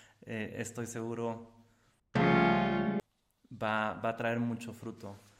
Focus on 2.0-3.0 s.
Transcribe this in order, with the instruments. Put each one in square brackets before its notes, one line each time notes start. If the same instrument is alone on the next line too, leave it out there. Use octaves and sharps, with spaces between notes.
[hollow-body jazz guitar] C#2 [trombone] F3 [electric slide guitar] G3 A3 [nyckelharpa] C#4 F4